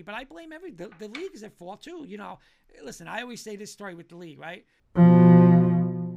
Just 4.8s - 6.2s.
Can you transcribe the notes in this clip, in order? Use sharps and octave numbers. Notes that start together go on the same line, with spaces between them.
B2 F3